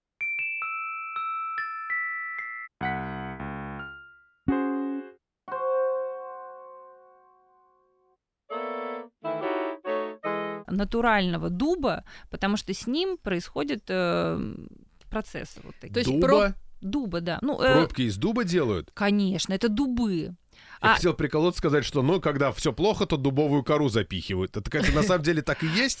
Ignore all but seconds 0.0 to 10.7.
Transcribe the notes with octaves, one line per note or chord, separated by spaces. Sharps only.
D7
E7
E6
E6
A6
B6
C7
C2 F#5 B6
C#2
F6
C#4 F#4 G#4 C5
F#4 C5
A#3 B3 A4 C#5 D5 E5
D#3 E3 A3 E4
D#4 E4 F#4 G4 A4 C#5
A3 D#4 F#4 C#5
E3 G#3 A4 D#5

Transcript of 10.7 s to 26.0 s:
натурального дуба, потому что с ним происходят э, процессы вот такие. То есть Дуба? проб- Дуба, да. Ну, э, Пробки из дуба делают? Конечно, это дубы. Я А- хотел приколоться, сказать, что, ну, когда все плохо, то дубовую кору запихивают. Это, это на самом деле так и есть?